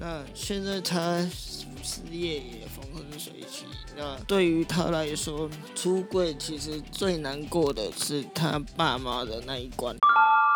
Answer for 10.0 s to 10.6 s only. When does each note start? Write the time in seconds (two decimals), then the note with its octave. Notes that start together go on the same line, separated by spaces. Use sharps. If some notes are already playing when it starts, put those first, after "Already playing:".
10.03 D6
10.09 F6
10.16 A5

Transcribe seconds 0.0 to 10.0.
那现在他。事业也风水起。那对于他来说，出柜其实最难过的是他爸妈的那一关。